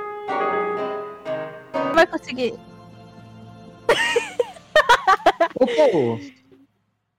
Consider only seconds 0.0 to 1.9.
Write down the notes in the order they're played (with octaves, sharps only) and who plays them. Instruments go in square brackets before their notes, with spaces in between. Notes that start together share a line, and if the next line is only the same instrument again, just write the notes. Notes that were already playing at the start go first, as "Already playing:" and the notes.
Already playing: [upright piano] G#4
[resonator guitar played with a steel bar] A#3 D4 F#4 A#4 C#5 [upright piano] G4
[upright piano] G#4
G#4
[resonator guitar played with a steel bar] G#3 C4 E4
C3 D#3 G#3
[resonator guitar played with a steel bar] C3 D#3 G3 B3 D#4 [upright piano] C#4